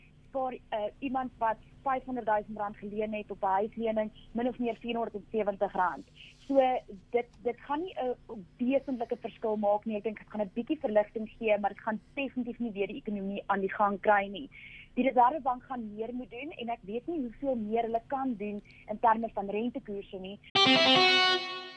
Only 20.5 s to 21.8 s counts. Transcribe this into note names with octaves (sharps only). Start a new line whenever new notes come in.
G4
C4
E4
C4
F#4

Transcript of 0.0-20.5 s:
spaar uh, iemand wat 500 000 rand geleen het op 'n huislening min of meer 470 rand. So dit dit gaan nie 'n wesentlike verskil maak nie. Ek dink dit gaan 'n bietjie verligting gee, maar dit gaan definitief nie weer die ekonomie aan die gang kry nie die Reservebank gaan meer moet doen en ek weet nie hoeveel meer hulle kan doen in terme van rentekoerse nie